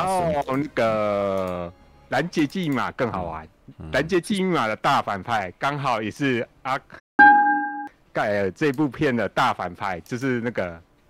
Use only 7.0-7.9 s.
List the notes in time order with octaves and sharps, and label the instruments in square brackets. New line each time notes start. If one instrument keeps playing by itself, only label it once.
[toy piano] D4